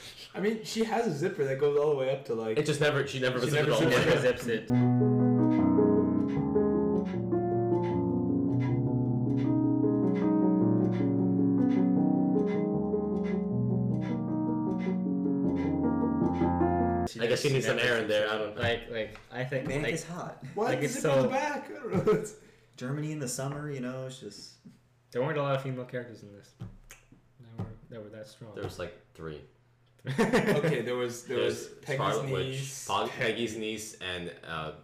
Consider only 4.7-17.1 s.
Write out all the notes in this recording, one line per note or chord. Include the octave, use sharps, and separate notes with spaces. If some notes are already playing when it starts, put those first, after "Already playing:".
Already playing: B2 B3
F#4
G#3
B3
D#4
F#2
G#3
G#3
C#3
D#2
G#3
F3
F#3
A#2
F4
A#2
F3
F#2
B3
C#3
B2
C#2
B2
C#2
C#3
D#4
C#3
G#3
F#3
D#4
F#3
A#2
F#3
C#3
F#3
C#3
B3
F#3
D#3
F#3
G#3
D#3
D#2
G#3
F#3
F#3
B2
F#3
D#3
A#3
D#4
A#3
F#3
F#3
C#3
C#3
F2
D#3
A#3
A#3
F2
F2
F4
A#3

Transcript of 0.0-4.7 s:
I mean, she has a zipper that goes all the way up to like. It just never. She never She was never all She the way never zips it.